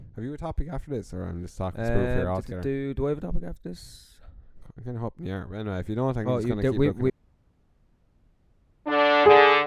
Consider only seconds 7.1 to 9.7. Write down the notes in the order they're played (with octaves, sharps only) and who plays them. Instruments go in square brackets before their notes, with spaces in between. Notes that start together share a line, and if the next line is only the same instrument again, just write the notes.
[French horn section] D3 D4
[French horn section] D3 [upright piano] G#4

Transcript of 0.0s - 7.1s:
Have you a topic after this, or I'm just talking smooth here Uh, altogether? do, do I have a topic after this? I'm kind of hoping you are. But anyway, if you don't, I'm oh, just you gonna did- keep we, looking we,